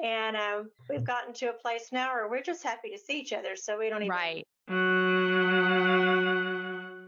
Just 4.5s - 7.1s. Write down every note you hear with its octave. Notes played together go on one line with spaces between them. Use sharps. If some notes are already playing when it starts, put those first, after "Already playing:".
F#3 F#5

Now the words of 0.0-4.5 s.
And um, we've gotten to a place now where we're just happy to see each other. So we don't even right.